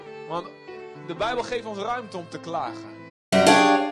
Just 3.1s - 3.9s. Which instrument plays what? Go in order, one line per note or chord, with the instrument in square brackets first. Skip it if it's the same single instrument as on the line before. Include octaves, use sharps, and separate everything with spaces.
[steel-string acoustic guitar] F#2 G3 A#5
D4 G4 G#4 C#5 F5 G5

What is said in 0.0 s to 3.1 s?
Want de Bijbel geeft ons ruimte om te klagen.